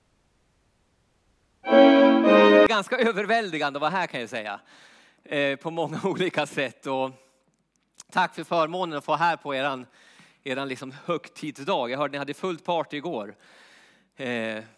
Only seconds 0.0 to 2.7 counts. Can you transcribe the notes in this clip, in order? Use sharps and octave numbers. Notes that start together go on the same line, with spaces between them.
A#3 C#4 E4 C#5 G5
G#3 D#4 C5 D#5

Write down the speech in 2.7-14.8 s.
ganska överväldigande att vara här kan jag säga. Eh, på många olika sätt. Och tack för förmånen att få här på eran, eran liksom högtidsdag. Jag hörde att ni hade fullt party igår. Eh,